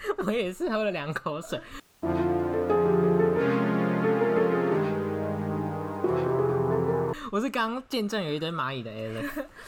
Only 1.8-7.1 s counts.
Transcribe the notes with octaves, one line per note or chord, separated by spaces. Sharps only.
F2 D3 F3 E4
F4
A4
G#4
G4
G#4
A4
C3 F3 G#3 C#4 F4 A#4
A4
A#4
A4
G#4
G2 D#3 G#3 G4
F2 C3 E3 F#4
G4
G#4
G4
A4
A#4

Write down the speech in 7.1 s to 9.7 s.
我是刚见证有一堆蚂蚁的 Alan，